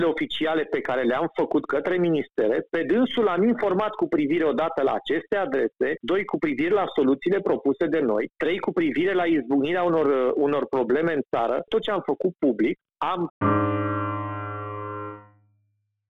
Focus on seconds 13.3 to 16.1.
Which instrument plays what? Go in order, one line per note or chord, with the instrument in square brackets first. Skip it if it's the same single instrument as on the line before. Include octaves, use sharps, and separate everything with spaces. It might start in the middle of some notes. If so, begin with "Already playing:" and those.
[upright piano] G#2 D4